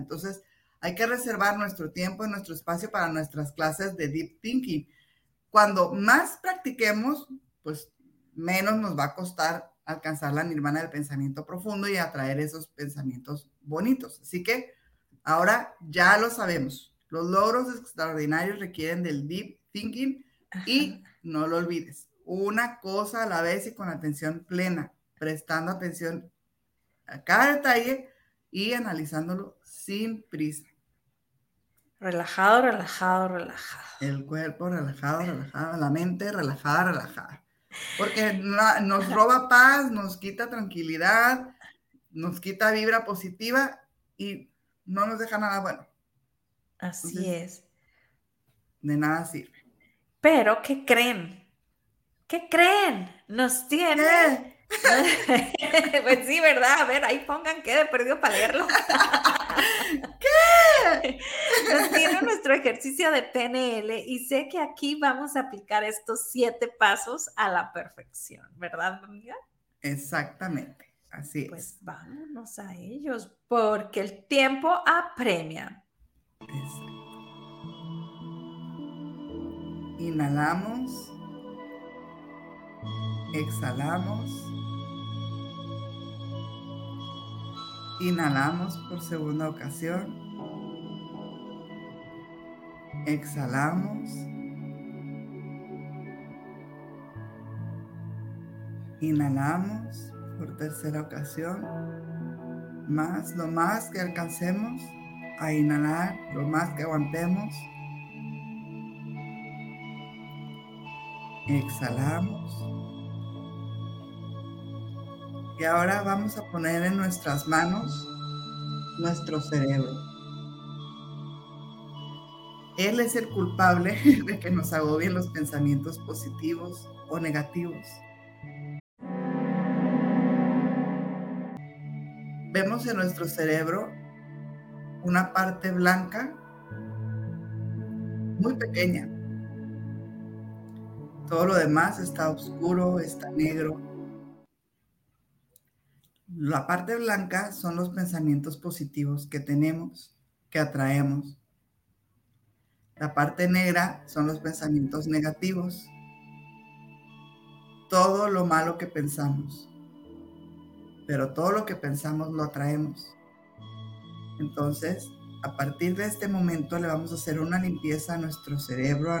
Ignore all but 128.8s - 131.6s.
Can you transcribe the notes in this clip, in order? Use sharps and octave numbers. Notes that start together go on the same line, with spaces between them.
D#3 F#3 G#3 A3 B3 C4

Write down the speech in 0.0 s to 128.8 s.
Entonces, hay que reservar nuestro tiempo y nuestro espacio para nuestras clases de deep thinking. Cuando más practiquemos, pues menos nos va a costar alcanzar la nirvana del pensamiento profundo y atraer esos pensamientos bonitos. Así que ahora ya lo sabemos los logros extraordinarios requieren del deep thinking y no lo olvides, una cosa a la vez y con atención plena, prestando atención a cada detalle y analizándolo sin prisa. Relajado, relajado, relajado. El cuerpo relajado, relajado, la mente relajada, relajada. Porque nos roba paz, nos quita tranquilidad, nos quita vibra positiva y no nos deja nada bueno. Así es. De nada sirve. Pero, ¿qué creen? ¿Qué creen? Nos tiene. pues sí, ¿verdad? A ver, ahí pongan qué de perdido para leerlo. ¿Qué? Nos tiene nuestro ejercicio de PNL y sé que aquí vamos a aplicar estos siete pasos a la perfección, ¿verdad, amiga? Exactamente, así pues es. Pues vámonos a ellos, porque el tiempo apremia. Exacto. Inhalamos. Exhalamos. Inhalamos por segunda ocasión. Exhalamos. Inhalamos por tercera ocasión. Más, lo más que alcancemos a inhalar lo más que aguantemos. Exhalamos. Y ahora vamos a poner en nuestras manos nuestro cerebro. Él es el culpable de que nos agobien los pensamientos positivos o negativos.